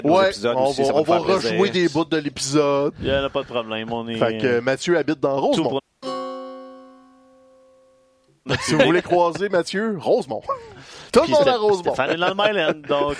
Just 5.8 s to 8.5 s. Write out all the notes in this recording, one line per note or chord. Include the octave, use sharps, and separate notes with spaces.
C4 F#4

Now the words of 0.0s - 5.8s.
de nos Ouais, épisodes on aussi. va, on rejouer des bouts de l'épisode. Il n'y en a pas de problème. On est, Fait que euh, Mathieu habite dans Rosemont.